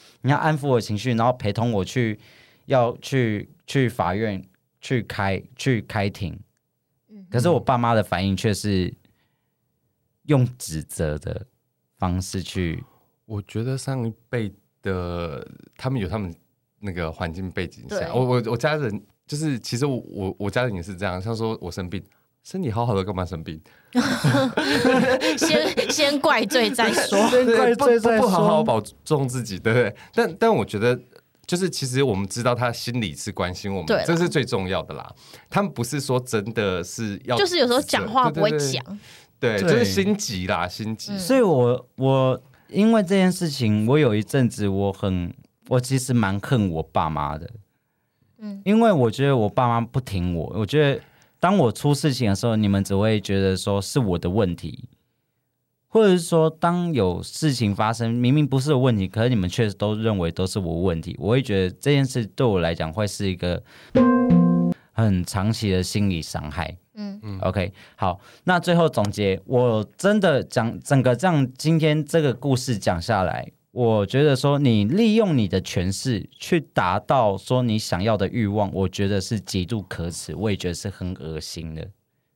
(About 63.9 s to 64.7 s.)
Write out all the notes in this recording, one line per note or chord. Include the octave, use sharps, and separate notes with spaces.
A#3 B3 C5
F3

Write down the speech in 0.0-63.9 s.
你要安抚我情绪，然后陪同我去要去去法院去开去开庭。嗯可是我爸妈的反应却是用指责的方式去，我觉得上一辈的他们有他们那个环境背景下，我我我家人就是其实我我我家人也是这样，像说我生病，身体好好的干嘛生病？先先怪罪再说。先怪罪再不不好好保重自己，对不对？但但我觉得。就是其实我们知道他心里是关心我们，对这是最重要的啦。他们不是说真的是要，就是有时候讲话不会讲，对，对就是心急啦，心急。嗯所以我我因为这件事情，我有一阵子我很我其实蛮恨我爸妈的，嗯。因为我觉得我爸妈不听我，我觉得当我出事情的时候，你们只会觉得说是我的问题，或者是说当有事情发生，明明不是有问题，可是你们确实都认为都是我问题，我会觉得这件事对我来讲会是一个